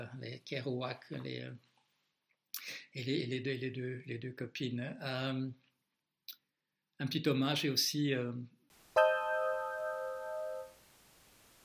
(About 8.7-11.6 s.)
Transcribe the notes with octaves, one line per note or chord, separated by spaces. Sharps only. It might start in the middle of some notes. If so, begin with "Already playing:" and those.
C5 D#5 A5 D#6 E6 G6